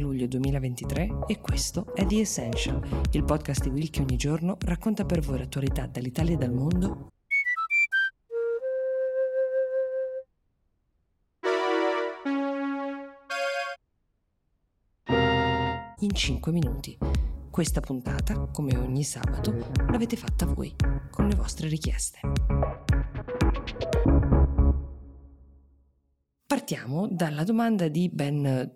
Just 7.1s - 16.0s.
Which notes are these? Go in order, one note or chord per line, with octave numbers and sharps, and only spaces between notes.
C#7
B6
E6
D7
G6
A#4
C5
E4 F#4 A#4 D5 B5
C#4
C#5 F5 G6 D#7
E1 C3 A#4 F5 A#5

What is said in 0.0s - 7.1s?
luglio 2023 e questo è The Essential, il podcast di Will che ogni giorno racconta per voi l'attualità dall'Italia e dal mondo